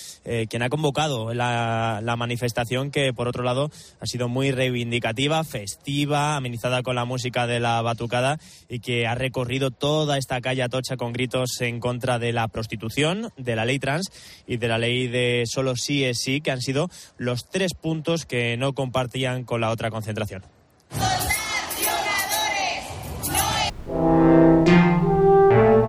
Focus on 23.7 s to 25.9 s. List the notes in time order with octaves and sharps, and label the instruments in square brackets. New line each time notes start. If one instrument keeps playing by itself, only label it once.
[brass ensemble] C3 D#3 E3
[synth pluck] D#3 F3 F4
[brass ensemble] G4
[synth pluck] A#2 [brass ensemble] A3